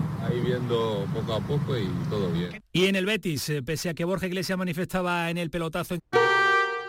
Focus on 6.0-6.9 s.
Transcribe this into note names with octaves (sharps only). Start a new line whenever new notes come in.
F#4 G4 A#4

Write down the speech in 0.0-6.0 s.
ahí viendo poco a poco y todo bien. Y en el Betis, eh, pese a que Borja Iglesias manifestaba en el pelotazo en